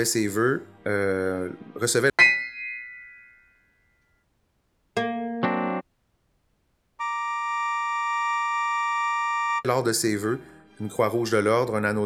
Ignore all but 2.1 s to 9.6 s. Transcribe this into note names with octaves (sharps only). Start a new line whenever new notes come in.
B6 C7 D#7
A#3
F#3 C4 D4
A#5 D6